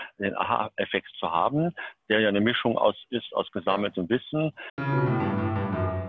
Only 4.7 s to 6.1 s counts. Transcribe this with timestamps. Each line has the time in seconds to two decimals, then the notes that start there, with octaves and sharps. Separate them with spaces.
4.78 C#3
4.93 B2
5.06 A2
5.20 G2
5.38 A2
5.55 G2
5.73 F#2